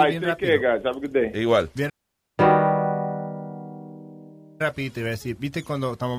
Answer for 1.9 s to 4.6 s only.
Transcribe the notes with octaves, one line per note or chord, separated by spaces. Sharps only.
D#3 G3 B3 F#4